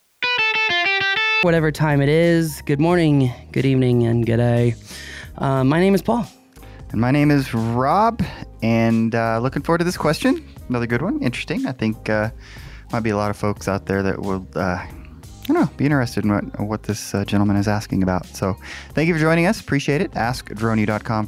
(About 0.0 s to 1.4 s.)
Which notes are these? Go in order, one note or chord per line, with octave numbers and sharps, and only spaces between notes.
B4
A4
A4
F4
G4
G4
A4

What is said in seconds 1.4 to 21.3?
whatever time it is, good morning, good evening, and good day. Uh, my name is Paul. And my name is Rob, and uh, looking forward to this question. Another good one, interesting. I think uh, might be a lot of folks out there that will, uh, I don't know, be interested in what, what this uh, gentleman is asking about. So, thank you for joining us. Appreciate it. AskDroneu.com